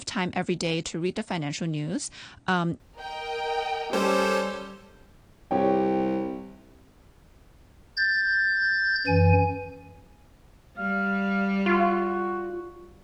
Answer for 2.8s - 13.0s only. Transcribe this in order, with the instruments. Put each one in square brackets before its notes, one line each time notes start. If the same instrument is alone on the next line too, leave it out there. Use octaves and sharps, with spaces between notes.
[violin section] A#4 D#5 G5
[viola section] G3 [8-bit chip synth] C#4 A4 C5
[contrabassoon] C2 [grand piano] G4 C#5 G5
[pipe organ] G6 A6
F#2 E3 G#5
[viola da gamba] G3 [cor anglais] F5
[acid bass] F4 [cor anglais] F#4